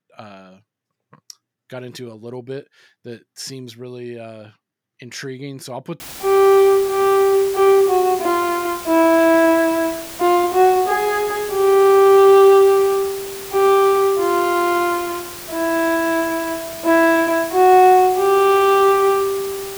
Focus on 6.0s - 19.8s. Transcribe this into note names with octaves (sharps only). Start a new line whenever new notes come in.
G4
G4
G4
F#4
F4
E4
F4
F#4
G#4
G4
G4
F4
E4
E4
F#4
G4